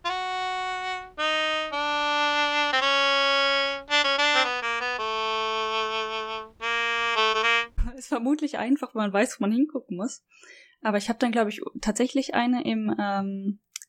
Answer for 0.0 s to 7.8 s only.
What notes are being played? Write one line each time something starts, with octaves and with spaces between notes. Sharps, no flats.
F4
F#4
D#4
D4
C4
C#4
D4
C#4
D4
C4
B3
A#3
B3
A3
A#3
A3
A3
A#3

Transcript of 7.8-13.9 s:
es ist vermutlich einfach, wenn man weiß, wo man hingucken muss. Aber ich habe dann, glaube ich, tatsächlich eine im ähm,